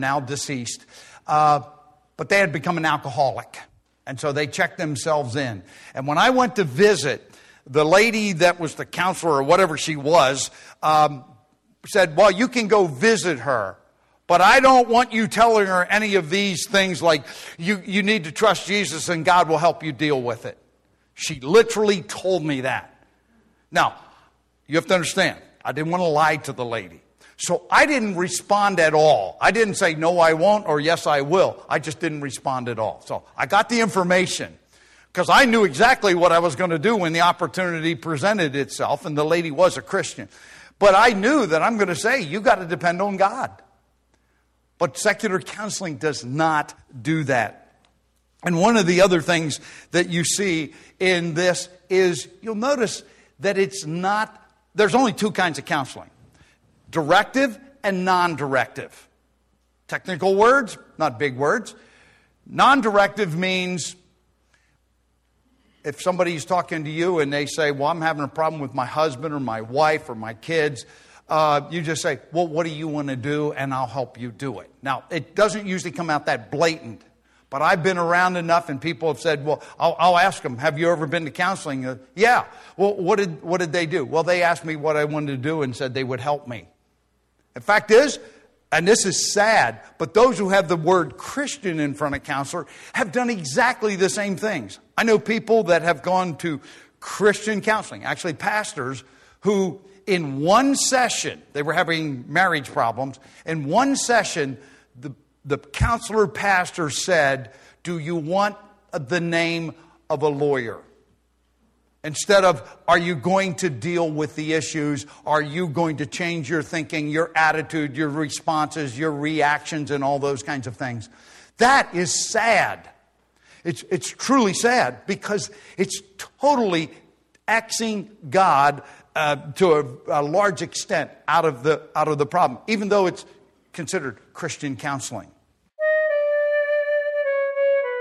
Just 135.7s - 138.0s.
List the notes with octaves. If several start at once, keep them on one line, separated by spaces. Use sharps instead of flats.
D#5
D5
D5
C#5
C#5
B4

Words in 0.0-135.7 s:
now deceased, uh, but they had become an alcoholic, and so they checked themselves in. And when I went to visit, the lady that was the counselor or whatever she was um, said, Well, you can go visit her. But I don't want you telling her any of these things like you, you need to trust Jesus and God will help you deal with it. She literally told me that. Now, you have to understand, I didn't want to lie to the lady. So I didn't respond at all. I didn't say, no, I won't, or yes, I will. I just didn't respond at all. So I got the information because I knew exactly what I was going to do when the opportunity presented itself, and the lady was a Christian. But I knew that I'm going to say, you got to depend on God. But secular counseling does not do that. And one of the other things that you see in this is you'll notice that it's not, there's only two kinds of counseling directive and non directive. Technical words, not big words. Non directive means if somebody's talking to you and they say, Well, I'm having a problem with my husband or my wife or my kids, uh, you just say, Well, what do you want to do? And I'll help you do it. Now, it doesn't usually come out that blatant, But I've been around enough, and people have said, Well, I'll, I'll ask them, Have you ever been to counseling? Uh, yeah. Well, what did, what did they do? Well, they asked me what I wanted to do and said they would help me. The fact is, and this is sad, but those who have the word Christian in front of counselor have done exactly the same things. I know people that have gone to Christian counseling, actually, pastors who, in one session, they were having marriage problems. In one session, the, the counselor pastor said, Do you want the name of a lawyer? Instead of, are you going to deal with the issues? Are you going to change your thinking, your attitude, your responses, your reactions, and all those kinds of things? That is sad. It's, it's truly sad because it's totally axing God uh, to a, a large extent out of, the, out of the problem, even though it's considered Christian counseling.